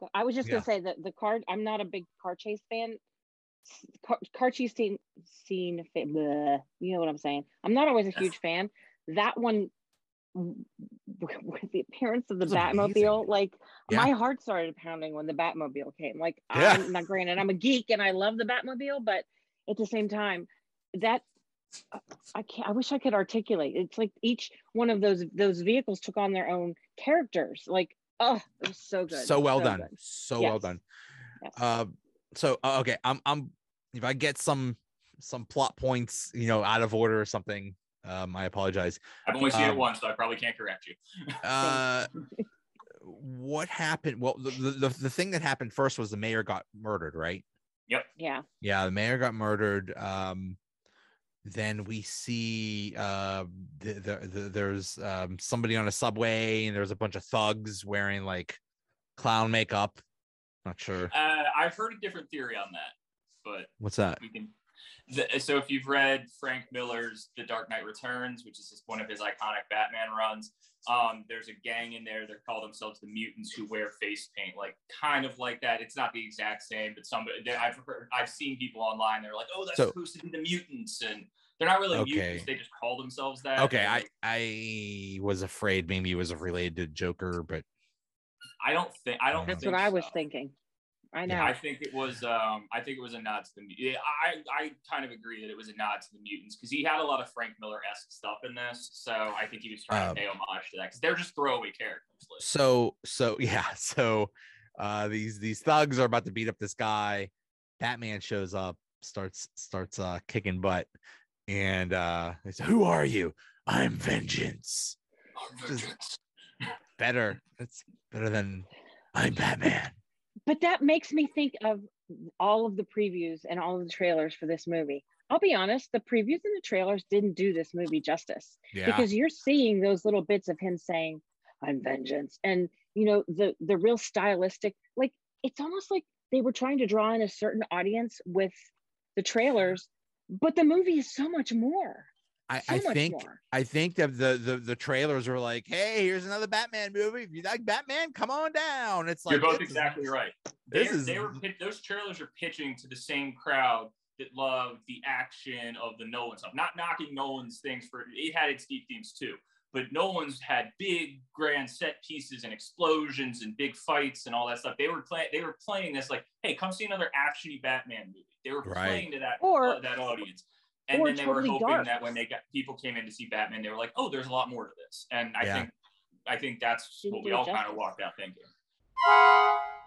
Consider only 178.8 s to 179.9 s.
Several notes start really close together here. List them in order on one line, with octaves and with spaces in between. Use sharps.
C6 B5 F5 G#4 F#5